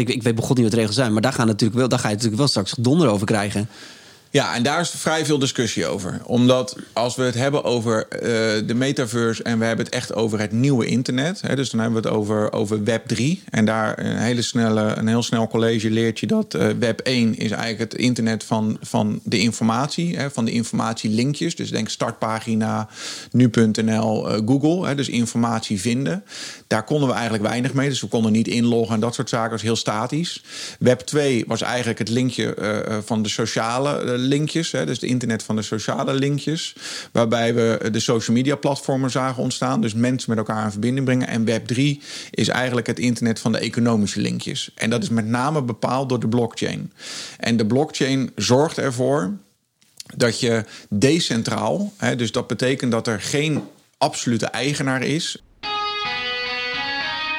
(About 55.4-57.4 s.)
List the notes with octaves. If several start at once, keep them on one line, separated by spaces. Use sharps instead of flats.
G#4
B3
B3
C#4
D#4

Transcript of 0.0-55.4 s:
Ik, ik weet begon niet wat regels zijn. Maar daar, gaan natuurlijk wel, daar ga je natuurlijk wel straks donder over krijgen. Ja, en daar is vrij veel discussie over. Omdat als we het hebben over uh, de metaverse en we hebben het echt over het nieuwe internet. Hè, dus dan hebben we het over, over Web 3. En daar een, hele snelle, een heel snel college leert je dat uh, Web 1 is eigenlijk het internet van, van de informatie. Hè, van de informatielinkjes. Dus denk startpagina, nu.nl, eh, Google. Hè, dus informatie vinden. Daar konden we eigenlijk weinig mee. Dus we konden niet inloggen en dat soort zaken. Dat was heel statisch. Web 2 was eigenlijk het linkje van de sociale linkjes, hè, dus het internet van de sociale linkjes, waarbij we de social media platformen zagen ontstaan, dus mensen met elkaar in verbinding brengen. En Web 3 is eigenlijk het internet van de economische linkjes. En dat is met name bepaald door de blockchain. En de blockchain zorgt ervoor dat je decentraal, hè, dus dat betekent dat er geen absolute eigenaar is.